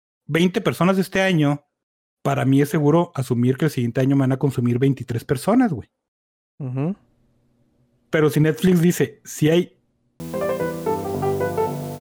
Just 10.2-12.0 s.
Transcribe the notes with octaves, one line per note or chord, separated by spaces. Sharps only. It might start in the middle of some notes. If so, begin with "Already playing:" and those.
Already playing: E2
G3 C5
D5
C5
E2 B4
G2 A4
G4
G1
G4
F3 B4
A4
G1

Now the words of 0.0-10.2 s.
20 personas este año, para mí es seguro asumir que el siguiente año me van a consumir 23 personas, güey. Pero si Netflix dice, si hay